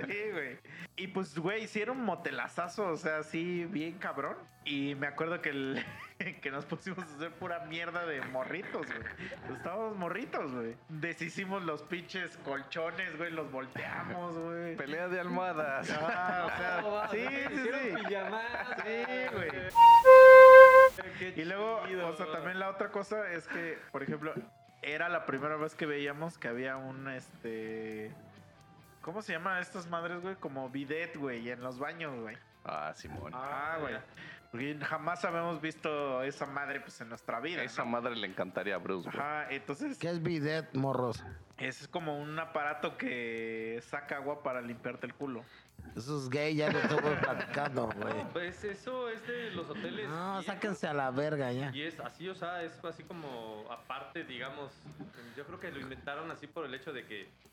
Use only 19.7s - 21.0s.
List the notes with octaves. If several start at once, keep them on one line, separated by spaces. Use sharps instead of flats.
A#5
C5